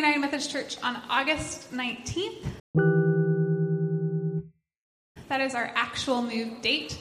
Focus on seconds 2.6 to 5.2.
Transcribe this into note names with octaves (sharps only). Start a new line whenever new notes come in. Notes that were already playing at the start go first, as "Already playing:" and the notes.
D#3 E3 G4 F#6